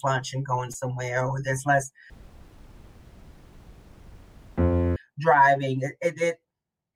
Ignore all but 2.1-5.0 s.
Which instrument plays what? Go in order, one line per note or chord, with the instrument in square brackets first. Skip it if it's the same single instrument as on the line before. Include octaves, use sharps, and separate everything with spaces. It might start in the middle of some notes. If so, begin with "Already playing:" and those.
[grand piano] F2